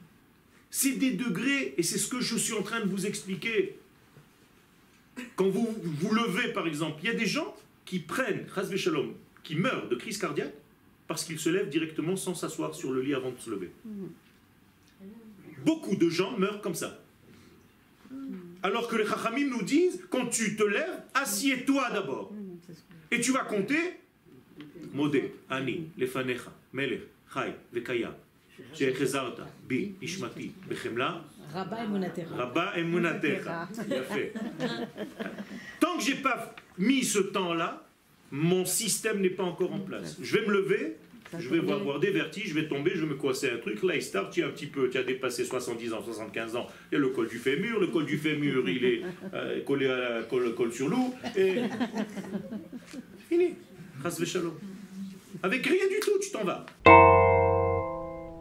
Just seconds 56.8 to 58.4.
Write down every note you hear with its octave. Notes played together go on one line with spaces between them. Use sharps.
F#2 E3 A#4 C5 F#5 A#5 C#7 E7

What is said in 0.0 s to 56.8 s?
C'est des degrés, et c'est ce que je suis en train de vous expliquer. Quand vous vous levez, par exemple, il y a des gens qui prennent, Shalom, qui meurent de crise cardiaque parce qu'ils se lèvent directement sans s'asseoir sur le lit avant de se lever. Beaucoup de gens meurent comme ça. Alors que les Chachamim nous disent, quand tu te lèves, assieds-toi d'abord. Et tu vas compter Modé, Ani, Lefanecha, Melech, Chai, Vekaya, Bi, Ishmati, Bechemla, Rabba et Monatecha. Rabba Emunatecha. Yafé. Tant que j'ai pas mis ce temps-là, mon système n'est pas encore en place. Je vais me lever, je vais avoir, des vertiges, je vais tomber, je vais me coincer un truc. Là, il start, tu as un petit peu, tu as dépassé 70 ans, 75 ans. Il y a le col du fémur, le col du fémur, il est euh, collé à la, colle sur l'eau. Et. Fini. Avec rien du tout, tu t'en vas.